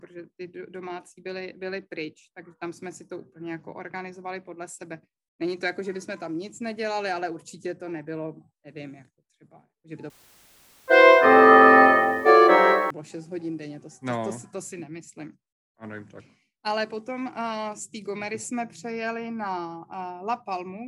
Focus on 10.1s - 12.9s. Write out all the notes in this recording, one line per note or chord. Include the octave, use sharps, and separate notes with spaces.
E4 F#4 B4 C5
F2 A2 C4 G4 A4 D#5
F4 F#4 A4 C#5 D5
F#3 G3 D#4 C5 C#5 E5